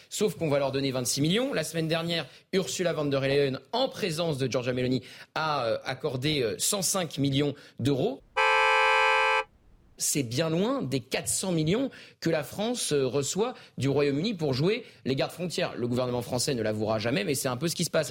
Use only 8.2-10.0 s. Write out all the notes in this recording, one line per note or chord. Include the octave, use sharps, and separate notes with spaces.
A4 C5 G#5 B5 D6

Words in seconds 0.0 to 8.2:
Sauf qu'on va leur donner 26 millions. La semaine dernière, Ursula von der Leyen, en présence de Giorgia Meloni, a euh, accordé 105 millions d'euros.